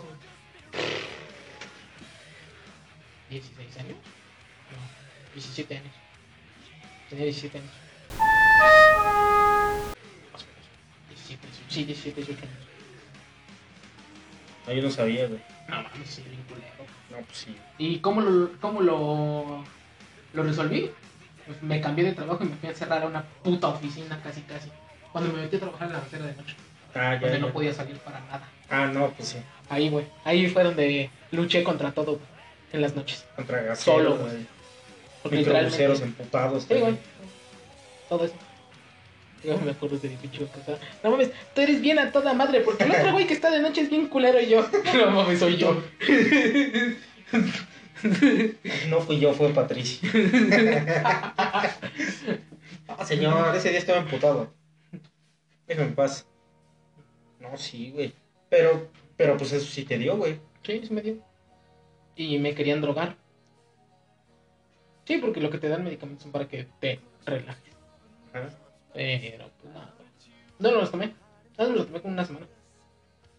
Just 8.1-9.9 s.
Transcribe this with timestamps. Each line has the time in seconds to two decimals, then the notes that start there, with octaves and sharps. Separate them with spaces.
8.20 A5
8.60 D#5
8.97 G#4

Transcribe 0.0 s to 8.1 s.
güey? 16 años. No, 17 años. Tenía 17 años.